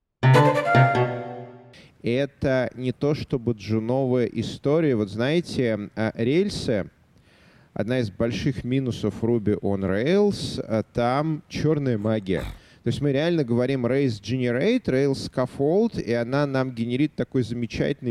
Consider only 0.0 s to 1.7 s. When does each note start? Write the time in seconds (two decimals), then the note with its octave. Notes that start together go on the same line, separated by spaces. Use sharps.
0.23 C3
0.34 D3 B4
0.45 C5
0.55 D5
0.65 F5
0.75 C3
0.95 B2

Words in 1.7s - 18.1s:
это не то чтобы джуновая история. Вот знаете, а, рельсы, одна из больших минусов Ruby on Rails, а, там черная магия. То есть мы реально говорим Rails Generate, Rails Scaffold, и она нам генерит такой замечательный,